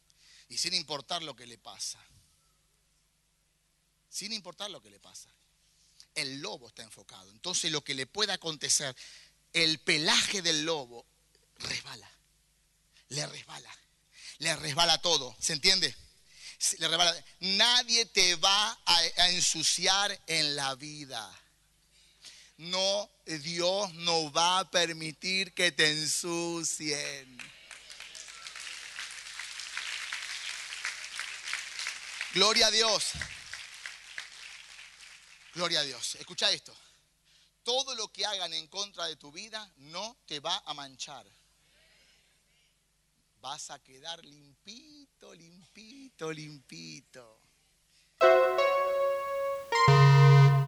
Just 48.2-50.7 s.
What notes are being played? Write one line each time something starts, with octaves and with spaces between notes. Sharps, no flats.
F#4 C5 E5
C#5
A#4 C6
C#3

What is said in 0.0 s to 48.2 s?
Y sin importar lo que le pasa. Sin importar lo que le pasa. El lobo está enfocado. Entonces lo que le pueda acontecer, el pelaje del lobo resbala. Le resbala. Le resbala todo. ¿Se entiende? Le. Nadie te va a ensuciar en la vida no, Dios no va a permitir que te ensucien. Gloria a Dios. Gloria a Dios. Escucha esto. Todo lo que hagan en contra de tu vida no te va a manchar. Vas a quedar limpito, limpito, limpito.